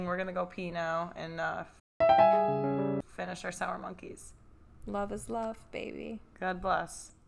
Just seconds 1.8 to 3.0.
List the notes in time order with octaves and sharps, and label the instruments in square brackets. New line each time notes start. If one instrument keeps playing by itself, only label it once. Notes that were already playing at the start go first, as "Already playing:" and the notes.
[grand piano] E5
G5
[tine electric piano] G3 [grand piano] E5 G#5
[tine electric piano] G#4
C#3
C#4
G3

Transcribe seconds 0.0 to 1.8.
We're gonna go pee now and uh,